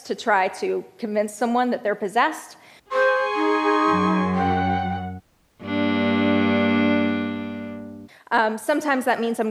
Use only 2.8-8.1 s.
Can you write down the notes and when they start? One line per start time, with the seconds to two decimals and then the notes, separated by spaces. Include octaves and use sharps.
2.92 G#4 C5 G#5 C6 C#6
3.36 D#4
3.87 F#2
4.35 F#5 G5
5.63 G2 A#3 D4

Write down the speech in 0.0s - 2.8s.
to try to convince someone that they're possessed.